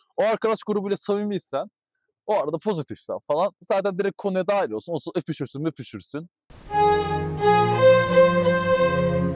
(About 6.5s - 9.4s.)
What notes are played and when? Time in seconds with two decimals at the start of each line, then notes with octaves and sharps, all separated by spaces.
6.73 F2 D#3 G#4
7.42 A#2 F3 G#4
7.76 C5
8.10 G2 F3 C5
8.44 C5
8.79 F2 C#3 F3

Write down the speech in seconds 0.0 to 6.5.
o arkadaş grubuyla samimiysen O arada pozitifsen falan zaten direkt konuya dahil olsun. Olsun öpüşürsün öpüşürsün.